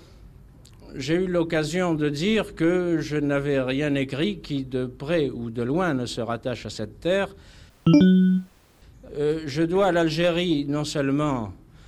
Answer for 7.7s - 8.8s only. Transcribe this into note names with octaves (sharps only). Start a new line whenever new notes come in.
E3
D4
F#3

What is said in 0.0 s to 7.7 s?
J'ai eu l'occasion de dire que je n'avais rien écrit qui, de près ou de loin, ne se rattache à cette terre.